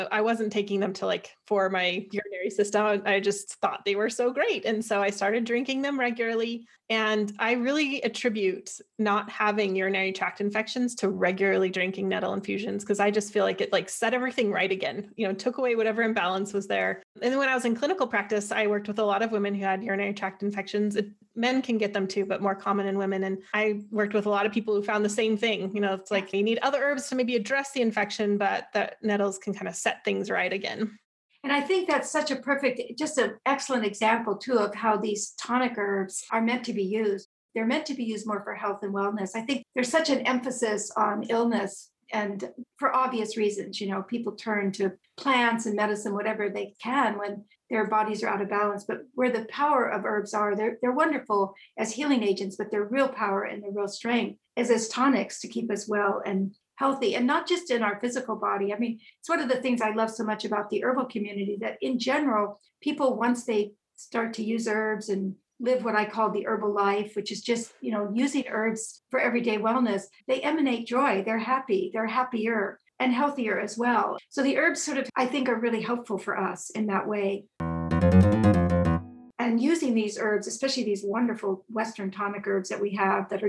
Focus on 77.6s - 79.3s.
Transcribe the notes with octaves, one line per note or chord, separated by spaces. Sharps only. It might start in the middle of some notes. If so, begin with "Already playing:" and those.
Already playing: E2
E2
F2
F#2
G#2
A2
G#2
F2
F2
E2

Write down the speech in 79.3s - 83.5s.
and using these herbs, especially these wonderful Western tonic herbs that we have that are